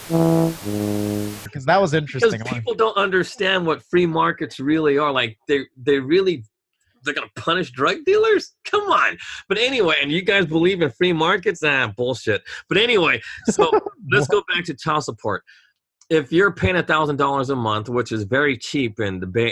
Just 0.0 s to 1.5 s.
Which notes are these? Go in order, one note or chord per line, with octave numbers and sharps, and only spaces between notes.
E3
G#2